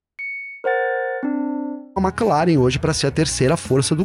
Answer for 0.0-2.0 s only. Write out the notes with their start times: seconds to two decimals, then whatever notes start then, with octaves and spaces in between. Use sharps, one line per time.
0.19 C#7
0.64 A#4 C5 F#5 A6
1.23 C4 D4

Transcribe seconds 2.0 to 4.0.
a McLaren hoje para ser a terceira força do